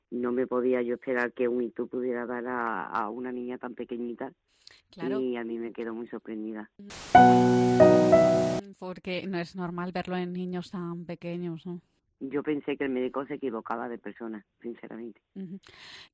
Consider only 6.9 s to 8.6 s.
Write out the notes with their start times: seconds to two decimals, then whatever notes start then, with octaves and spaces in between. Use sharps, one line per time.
7.14 B2 F#3 B3 F#5
7.80 F#3 B3 D#4 D#5
8.12 E5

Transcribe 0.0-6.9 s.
no me podía yo esperar que un hito pudiera dar a, a una niña tan pequeñita. Claro. Y a mí me quedó muy sorprendida.